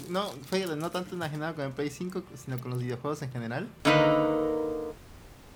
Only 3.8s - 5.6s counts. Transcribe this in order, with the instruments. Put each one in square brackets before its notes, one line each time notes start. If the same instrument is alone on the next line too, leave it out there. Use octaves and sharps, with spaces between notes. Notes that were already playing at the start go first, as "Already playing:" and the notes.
[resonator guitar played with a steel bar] D3 D#3 A#3 D#4 A#4 B4